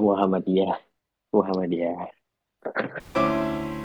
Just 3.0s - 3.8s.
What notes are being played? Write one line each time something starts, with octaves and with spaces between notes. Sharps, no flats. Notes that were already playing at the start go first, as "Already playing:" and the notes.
D2 C#4 E4 C5 D6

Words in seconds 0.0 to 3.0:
Muhammadiyah Muhammadiyah.